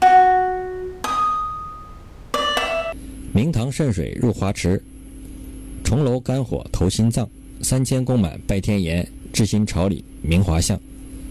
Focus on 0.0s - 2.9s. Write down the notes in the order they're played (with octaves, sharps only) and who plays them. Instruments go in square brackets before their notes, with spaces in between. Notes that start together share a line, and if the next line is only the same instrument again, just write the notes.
[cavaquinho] F#4
D#6
D5
E5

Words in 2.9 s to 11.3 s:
明堂渗水入华池，重楼肝火投心脏，三千宫满拜天颜，至心朝礼明华相。